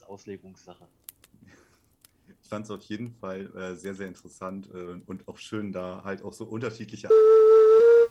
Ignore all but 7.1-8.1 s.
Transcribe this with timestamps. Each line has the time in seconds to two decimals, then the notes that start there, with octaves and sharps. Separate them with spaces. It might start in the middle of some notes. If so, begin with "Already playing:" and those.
Already playing: A4
7.80 A#4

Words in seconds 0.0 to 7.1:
Auslegungssache. Ich fand es auf jeden Fall äh, sehr, sehr interessant äh, und auch schön, da halt auch so unterschiedliche